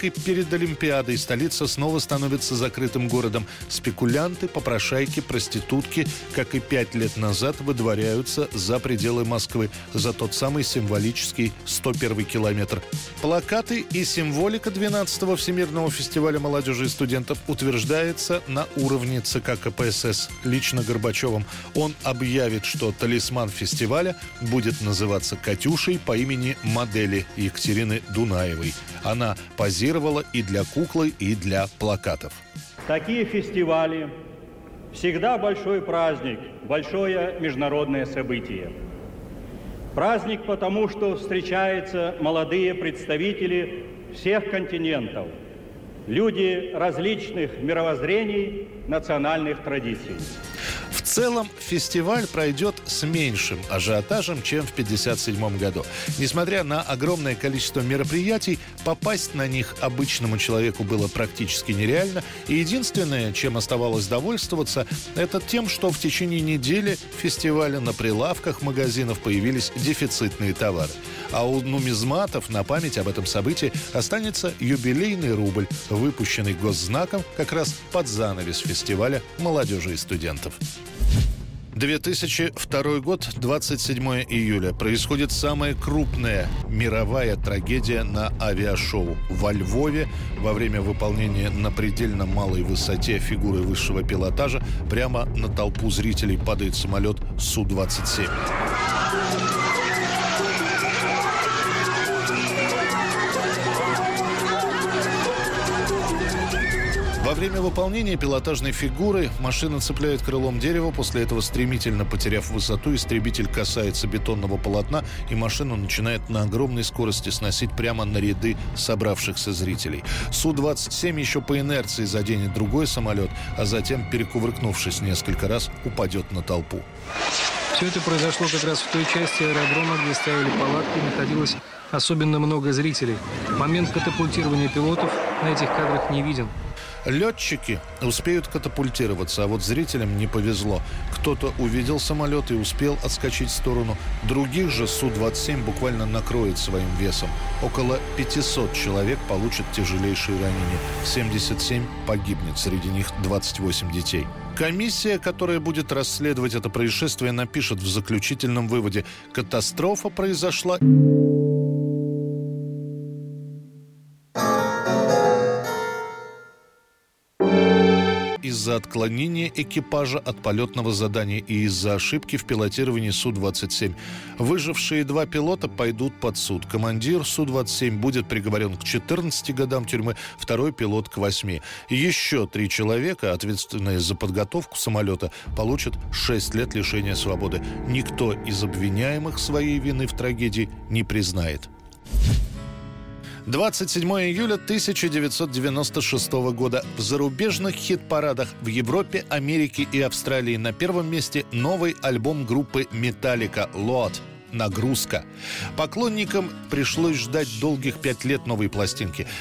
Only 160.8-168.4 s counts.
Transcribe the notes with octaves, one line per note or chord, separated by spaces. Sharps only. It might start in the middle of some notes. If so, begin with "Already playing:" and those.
D3 C4
A#1 F2 A3 A4 G#5 D6
A#4
C3 F#3 A3
A1 B3 G#4 F5
B2
A4 A#4 C6
F#2 G3 A4 G5